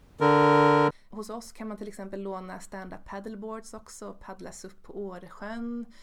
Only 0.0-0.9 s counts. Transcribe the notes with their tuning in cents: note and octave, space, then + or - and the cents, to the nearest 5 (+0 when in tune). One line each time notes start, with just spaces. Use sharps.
D3 -5 A#4 +0